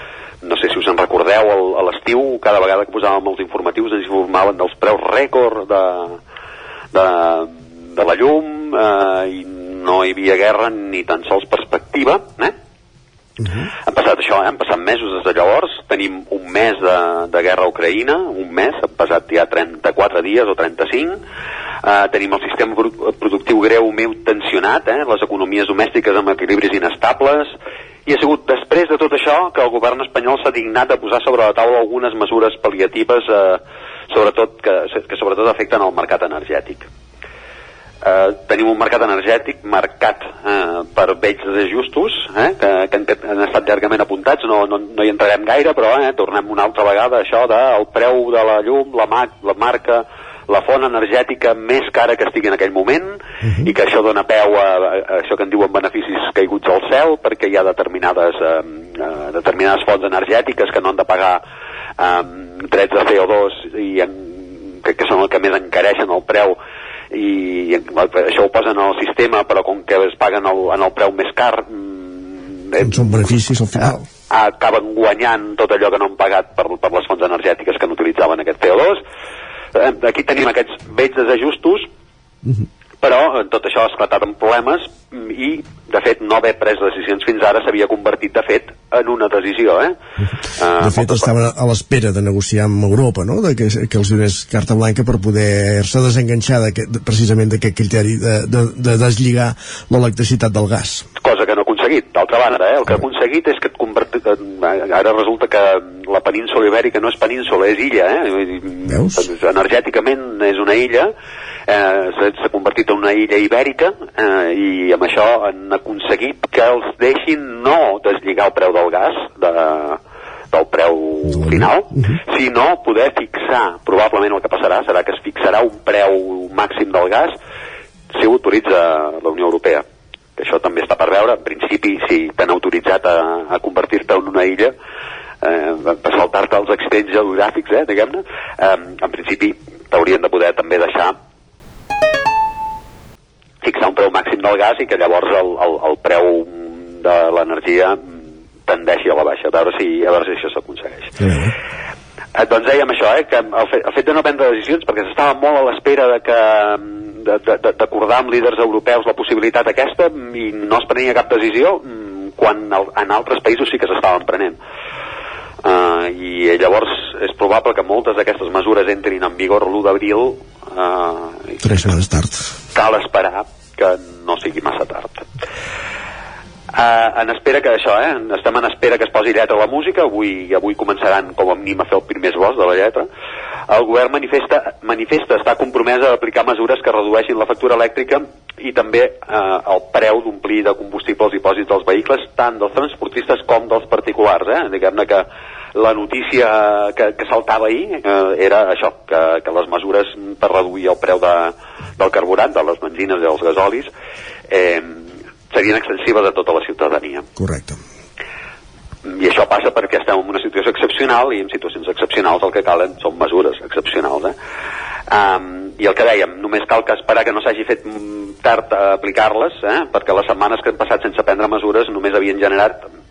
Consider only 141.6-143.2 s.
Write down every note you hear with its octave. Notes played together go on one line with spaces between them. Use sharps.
G#5
D#5
C#5
A5